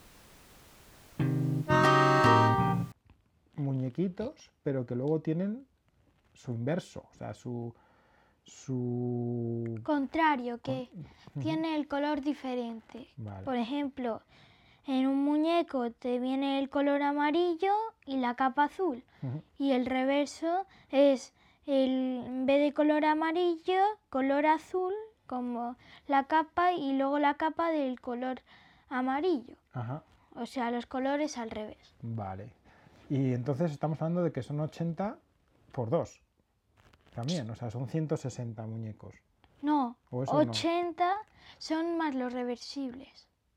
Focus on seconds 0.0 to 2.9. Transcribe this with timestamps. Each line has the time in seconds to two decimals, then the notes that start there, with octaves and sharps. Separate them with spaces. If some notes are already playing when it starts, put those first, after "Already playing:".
1.19 C3 D#3
1.70 F1 F#3 D#4
1.84 C#3 G4 D#5 D#6
2.24 A2 C4 G4 A#4
2.58 A#1 C#3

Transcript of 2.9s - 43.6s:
muñequitos, pero que luego tienen su inverso, o sea, su... su... Contrario, que tiene el color diferente. Por ejemplo, en un muñeco te viene el color amarillo y la capa azul. Y el reverso es el, en vez de color amarillo, color azul, como la capa, y luego la capa del color amarillo. Ajá. O sea, los colores al revés. Vale. Y entonces estamos hablando de que son 80 por 2. También, o sea, son 160 muñecos. No, 80 son más los reversibles.